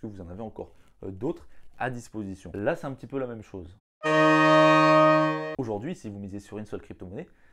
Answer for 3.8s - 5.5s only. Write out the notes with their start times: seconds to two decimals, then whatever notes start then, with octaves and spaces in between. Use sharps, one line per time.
4.04 D#3 C#5 D#5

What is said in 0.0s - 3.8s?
vous en avez encore euh, d'autres à disposition. Là c'est un petit peu la même chose.